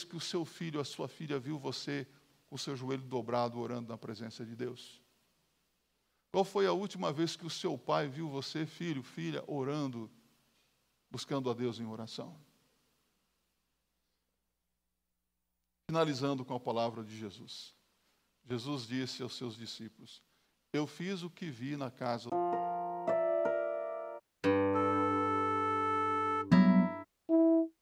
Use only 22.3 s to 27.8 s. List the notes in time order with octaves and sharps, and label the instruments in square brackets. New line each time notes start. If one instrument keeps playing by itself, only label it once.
[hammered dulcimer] F3
A#4
D5 E5
A#4
[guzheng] G2
[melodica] A4
[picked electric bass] F#3 G3 B3 [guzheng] E4 A#5
[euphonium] E4